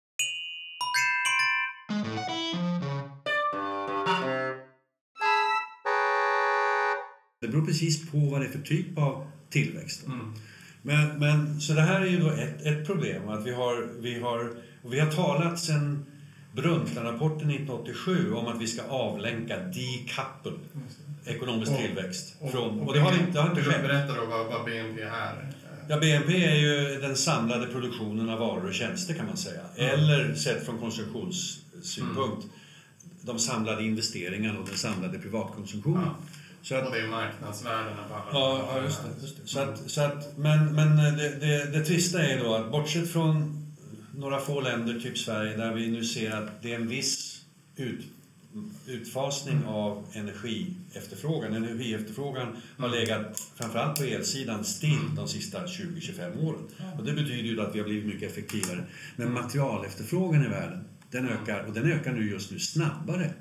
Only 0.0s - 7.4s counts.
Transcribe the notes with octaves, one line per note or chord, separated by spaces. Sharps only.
D#7 F7 F#7
B5
G6 A6 C7 C#7 D#7 E7
C6 D7 F#7
A6 D7
G#3
A2
F#5
E4
F3
C#3
D5
G2
G2
F3
C3
G#4 A5 B5 E6 B6
G#4 B4 C#5 G5 A5 A#5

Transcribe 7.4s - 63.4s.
Det beror precis på vad det är för typ av tillväxt. Mm. Men, men, så det här är ju då ett, ett problem. Att vi har, vi har, vi har talat sedan Brundtlandrapporten 1987 om att vi ska avlänka, decouple, ekonomisk och, tillväxt. Och, från, och, och det har inte, det har inte skett. Berätta då vad, vad BNP är. Ja, BNP är ju den samlade produktionen av varor och tjänster kan man säga. Mm. Eller sett från konsumtionssynpunkt, mm. de samlade investeringarna och den samlade privatkonsumtionen. Ja. Så att, och det är marknadsvärdena på alla Ja, ja just det. Just det. Så att, så att, men men det, det, det trista är då att bortsett från några få länder, typ Sverige, där vi nu ser att det är en viss ut, utfasning av energiefterfrågan. Energiefterfrågan har legat, framförallt på elsidan, still de sista 20-25 åren. Och det betyder ju att vi har blivit mycket effektivare. Men materialefterfrågan i världen, den ökar och den ökar nu just nu snabbare.